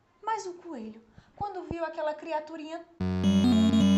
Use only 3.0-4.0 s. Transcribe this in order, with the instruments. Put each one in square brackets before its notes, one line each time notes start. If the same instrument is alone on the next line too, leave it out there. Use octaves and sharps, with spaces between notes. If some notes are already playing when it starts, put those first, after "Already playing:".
Already playing: [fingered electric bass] F#2
[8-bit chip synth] G3
B3
A3
A3
G3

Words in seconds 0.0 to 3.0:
Mas o coelho, quando viu aquela criaturinha